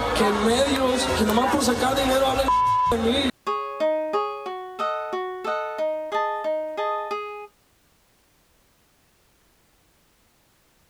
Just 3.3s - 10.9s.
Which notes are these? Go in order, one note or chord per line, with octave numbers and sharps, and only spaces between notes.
G#4 C#5
D#4
G#4 C#5
F#4
A4 D#5 F#5
F#4
A4 D#5 F#5
D#4
G#4 D#5 A5
D#4
G#4 D#5 A5
G#4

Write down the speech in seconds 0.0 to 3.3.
que medios, que nomás por sacar dinero hablen de mí.